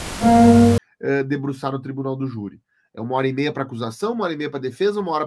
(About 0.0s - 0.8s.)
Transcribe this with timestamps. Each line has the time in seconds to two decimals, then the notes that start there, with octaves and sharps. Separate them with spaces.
0.21 G2 A#3